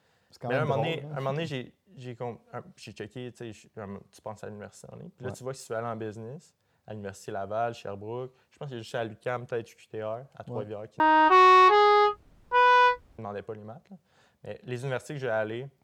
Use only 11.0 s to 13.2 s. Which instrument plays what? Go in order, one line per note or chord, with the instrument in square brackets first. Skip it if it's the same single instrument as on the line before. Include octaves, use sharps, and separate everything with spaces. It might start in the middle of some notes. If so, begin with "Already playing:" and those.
Already playing: [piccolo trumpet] D#4
F#4
G#4
B4